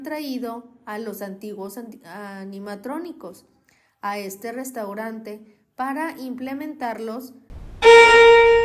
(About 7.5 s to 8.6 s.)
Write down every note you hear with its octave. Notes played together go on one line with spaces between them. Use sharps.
A#4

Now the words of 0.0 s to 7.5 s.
traído a los antiguos animatrónicos a este restaurante para implementarlos